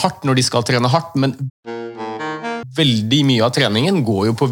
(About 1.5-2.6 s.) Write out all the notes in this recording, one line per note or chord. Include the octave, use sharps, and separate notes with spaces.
A#2
A2
D#3
A#3